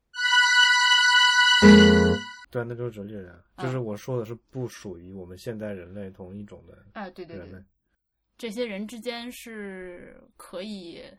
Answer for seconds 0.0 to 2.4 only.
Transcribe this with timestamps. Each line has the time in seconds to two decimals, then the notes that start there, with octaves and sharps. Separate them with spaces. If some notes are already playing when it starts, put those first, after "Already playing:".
0.13 B5 F#6
1.62 F2 G#3 A#3